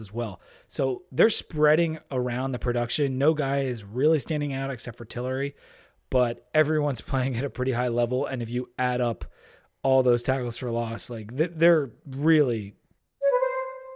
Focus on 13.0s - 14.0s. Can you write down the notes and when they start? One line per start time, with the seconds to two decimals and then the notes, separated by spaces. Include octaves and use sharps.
13.22 C#5
13.31 B4
13.40 C5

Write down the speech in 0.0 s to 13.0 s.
as well. So they're spreading around the production. No guy is really standing out except for Tillery, but everyone's playing at a pretty high level. And if you add up all those tackles for loss, like they're really